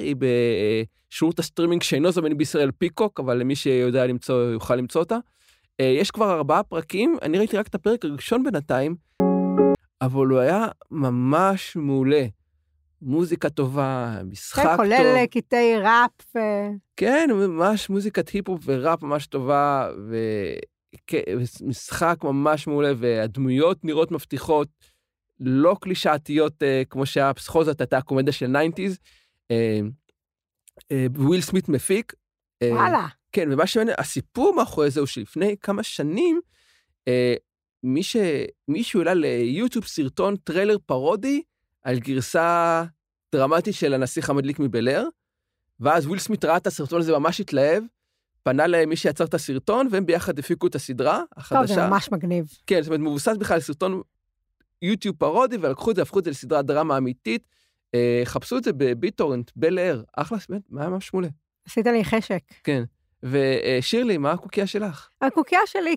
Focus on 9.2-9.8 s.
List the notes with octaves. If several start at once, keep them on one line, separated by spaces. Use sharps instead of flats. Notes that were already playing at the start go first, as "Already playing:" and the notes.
Already playing: F#3 C#4 G#4
C#4 G#4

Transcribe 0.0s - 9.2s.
היא בשירות הסטרימינג שאינו זמין בישראל Peacock, אבל למי שיודע למצוא, יוכל למצוא אותה. אה, יש כבר ארבעה פרקים, אני ראיתי רק את הפרק הראשון בינתיים,